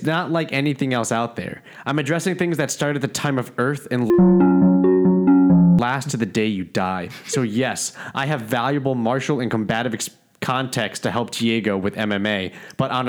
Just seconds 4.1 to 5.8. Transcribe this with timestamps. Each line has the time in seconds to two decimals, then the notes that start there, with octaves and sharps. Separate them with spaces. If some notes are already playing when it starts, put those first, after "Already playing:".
Already playing: F4
4.18 F#3
4.40 C#4
4.62 F#3
4.84 F#4
5.05 F#3
5.27 C#4
5.50 F3